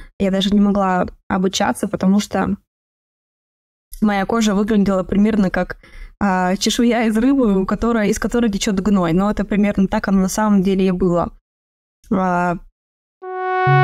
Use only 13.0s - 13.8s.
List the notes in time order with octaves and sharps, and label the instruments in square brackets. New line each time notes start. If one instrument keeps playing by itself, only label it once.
[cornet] F#4
[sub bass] C#3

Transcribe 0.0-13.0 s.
я даже не могла обучаться, потому что моя кожа выглядела примерно как а, чешуя из рыбы, у которой, из которой течет гной. Но это примерно так оно на самом деле и было. А,